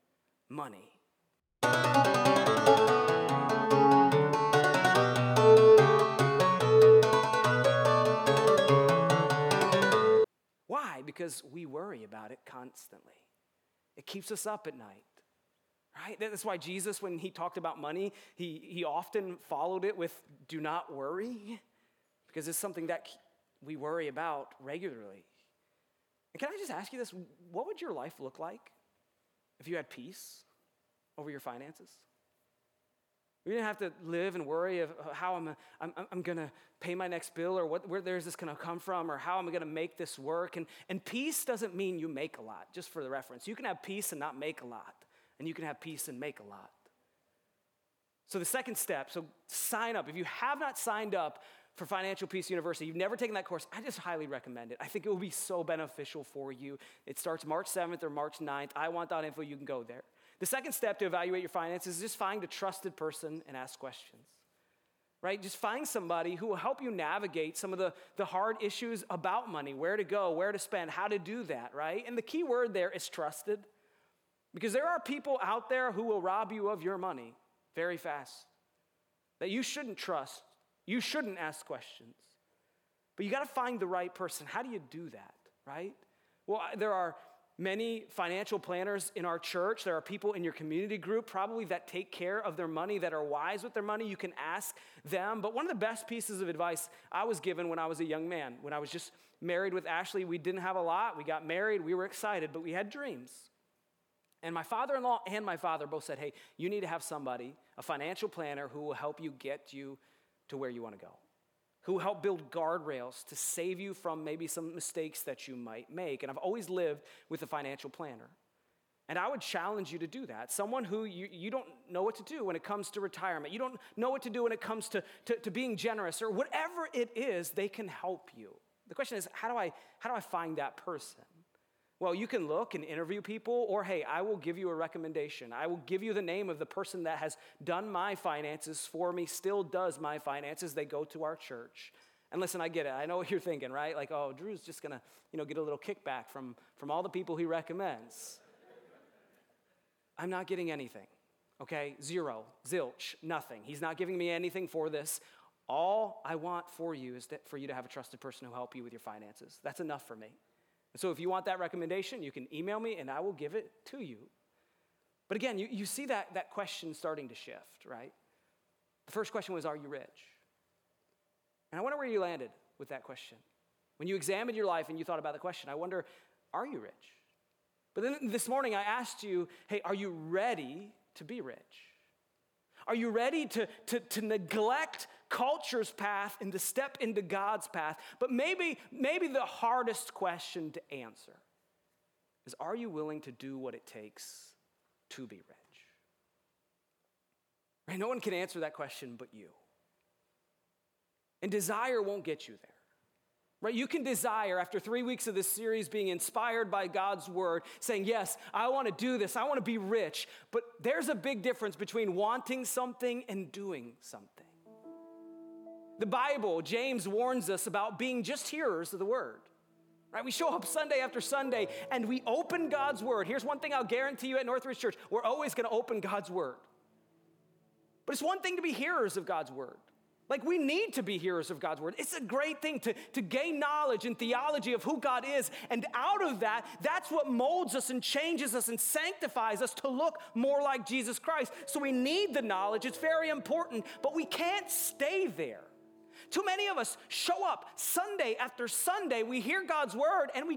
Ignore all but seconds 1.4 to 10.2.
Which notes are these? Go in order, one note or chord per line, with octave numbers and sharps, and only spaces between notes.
B2 D4
E4
B2 D4
C#4
G3 C#4
B3
G3 C#4
E4
A2 E4
D4
A3 C#4
A3
A2 B3
E3
C#3
A3
C#3 C#4
F#3
D3
A3
D3 F#4
F#4
F#3 E4
F#4
B2 G4
B2
A3 A4
A3
C#3 G4
A3
C#3 F#4
F#3 C#5
B2 A4
B2
A3 B4
B4
A3
B4
B2 B4
B2 C#5
A3 D5
A3
C#3 C#5
A4
G3 D5
C#5
C#3
E3
D3
D3
G3 G4
F#4
G3 C#5
B4
A2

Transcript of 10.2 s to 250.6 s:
Why? Because we worry about it constantly. It keeps us up at night, right? That's why Jesus, when he talked about money, he, he often followed it with do not worry, because it's something that we worry about regularly. And can I just ask you this? What would your life look like if you had peace over your finances? We didn't have to live and worry of uh, how I'm, I'm, I'm going to pay my next bill or what, where there's this going to come from or how am I going to make this work. And, and peace doesn't mean you make a lot, just for the reference. You can have peace and not make a lot, and you can have peace and make a lot. So the second step, so sign up. If you have not signed up for Financial Peace University, you've never taken that course, I just highly recommend it. I think it will be so beneficial for you. It starts March 7th or March 9th. iwant.info, you can go there. The second step to evaluate your finances is just find a trusted person and ask questions. Right? Just find somebody who will help you navigate some of the, the hard issues about money, where to go, where to spend, how to do that, right? And the key word there is trusted. Because there are people out there who will rob you of your money very fast that you shouldn't trust. You shouldn't ask questions. But you got to find the right person. How do you do that, right? Well, there are many financial planners in our church. There are people in your community group probably that take care of their money, that are wise with their money. You can ask them. But one of the best pieces of advice I was given when I was a young man, when I was just married with Ashley, we didn't have a lot. We got married, we were excited, but we had dreams. And my father in law and my father both said, hey, you need to have somebody, a financial planner, who will help you get you to where you want to go who help build guardrails to save you from maybe some mistakes that you might make. And I've always lived with a financial planner. And I would challenge you to do that. Someone who you, you don't know what to do when it comes to retirement, you don't know what to do when it comes to, to, to being generous, or whatever it is, they can help you. The question is, how do I, how do I find that person? Well, you can look and interview people, or hey, I will give you a recommendation. I will give you the name of the person that has done my finances for me, still does my finances. They go to our church. And listen, I get it. I know what you're thinking, right? Like, oh, Drew's just gonna, you know, get a little kickback from, from all the people he recommends. I'm not getting anything, okay? Zero, zilch, nothing. He's not giving me anything for this. All I want for you is that for you to have a trusted person who help you with your finances. That's enough for me. So if you want that recommendation, you can email me and I will give it to you. But again, you, you see that, that question starting to shift, right? The first question was, Are you rich? And I wonder where you landed with that question. When you examined your life and you thought about the question, I wonder, Are you rich? But then this morning I asked you, Hey, are you ready to be rich? Are you ready to, to, to neglect culture's path and to step into God's path? But maybe, maybe the hardest question to answer is Are you willing to do what it takes to be rich? Right? No one can answer that question but you. And desire won't get you there. Right? You can desire, after three weeks of this series, being inspired by God's word, saying, Yes, I want to do this, I want to be rich. But there's a big difference between wanting something and doing something. The Bible, James warns us about being just hearers of the word. Right? We show up Sunday after Sunday and we open God's word. Here's one thing I'll guarantee you at Northridge Church we're always going to open God's word. But it's one thing to be hearers of God's word. Like, we need to be hearers of God's word. It's a great thing to, to gain knowledge and theology of who God is. And out of that, that's what molds us and changes us and sanctifies us to look more like Jesus Christ. So we need the knowledge, it's very important, but we can't stay there. Too many of us show up Sunday after Sunday, we hear God's word, and we